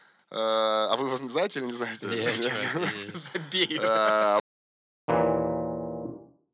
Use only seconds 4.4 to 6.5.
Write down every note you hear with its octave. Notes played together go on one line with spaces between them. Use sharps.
D#2 A#2 E3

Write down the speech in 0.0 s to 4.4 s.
А вы знаете или не знаете? Забей. Э,